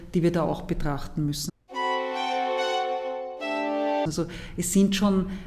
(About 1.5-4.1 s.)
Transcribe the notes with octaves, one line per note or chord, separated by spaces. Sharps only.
C4 F#4 A4 B5
G5
F#5
A3 D4 G4 E5